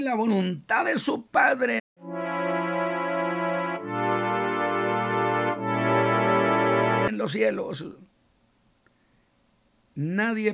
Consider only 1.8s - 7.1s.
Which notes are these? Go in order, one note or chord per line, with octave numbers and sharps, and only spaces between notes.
F3 C#4 E4
A#2 G3 D4 F4 A4
A#2 G3 C#4 E4 A4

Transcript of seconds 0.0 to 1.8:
la voluntad de su Padre